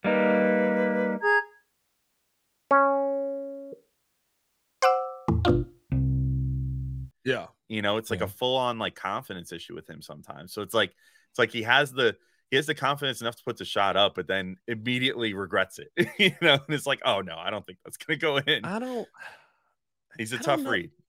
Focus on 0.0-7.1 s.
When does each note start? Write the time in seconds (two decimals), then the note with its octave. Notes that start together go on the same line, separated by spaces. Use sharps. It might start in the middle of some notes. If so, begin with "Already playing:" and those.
0.04 G3 A#3 D#4 B4
1.22 G#4 A#5 G#6
2.71 C#4
4.82 C5 F#5 D6 E6
5.28 E2 A2
5.45 G#1 B2 D4 F4
5.92 C2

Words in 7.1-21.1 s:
Yeah, you know, it's like yeah. a full on like confidence issue with him sometimes. So it's like it's like he has the he has the confidence enough to put the shot up, but then immediately regrets it. you know, and it's like, oh no, I don't think that's gonna go in. I don't. He's a I tough read.